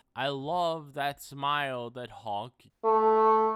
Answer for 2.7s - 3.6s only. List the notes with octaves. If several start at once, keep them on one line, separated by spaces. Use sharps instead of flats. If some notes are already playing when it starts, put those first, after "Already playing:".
A3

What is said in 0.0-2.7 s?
I love that smile that Hulk